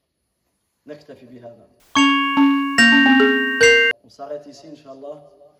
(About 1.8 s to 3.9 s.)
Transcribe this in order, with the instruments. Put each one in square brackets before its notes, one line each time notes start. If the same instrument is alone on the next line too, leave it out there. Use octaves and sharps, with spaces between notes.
[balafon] C#4 [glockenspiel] C#6 G#6 C#7 F7
[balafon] C#4
[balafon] A#3 [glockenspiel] G6 A#6 F7
[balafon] C#4
C4
G#4
[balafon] A#4 [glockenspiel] G6 C7 F7